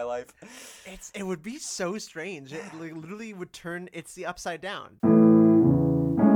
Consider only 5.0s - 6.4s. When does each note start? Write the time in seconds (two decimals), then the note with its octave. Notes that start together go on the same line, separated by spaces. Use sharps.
5.03 A2 E3 A3 E4
5.60 E2 C#3 E3
6.17 A2 G#3 C#4